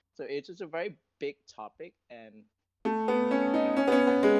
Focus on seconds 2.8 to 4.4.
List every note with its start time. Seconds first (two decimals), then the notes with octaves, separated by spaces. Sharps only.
2.85 A3
3.08 B3
3.31 C#4
3.54 D#4
3.77 C#4
3.88 B3
3.92 C#4
4.07 B3
4.23 G#3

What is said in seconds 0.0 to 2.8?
so it's just a very big topic and